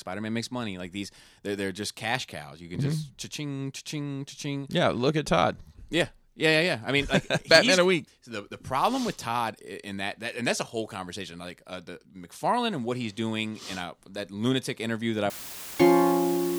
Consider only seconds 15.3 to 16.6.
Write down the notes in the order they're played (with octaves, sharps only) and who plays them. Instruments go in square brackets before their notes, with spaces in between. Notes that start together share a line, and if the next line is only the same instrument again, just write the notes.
[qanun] F3 C#4 C6 C#6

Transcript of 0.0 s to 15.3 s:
Spider Man makes money. Like these, they're they're just cash cows. You can just cha-ching, cha-ching, cha-ching. Yeah, look at Todd. Yeah, yeah, yeah, yeah. I mean, like Batman he's- a week. The the problem with Todd in that, that and that's a whole conversation. Like uh, the McFarlane and what he's doing in a, that lunatic interview that I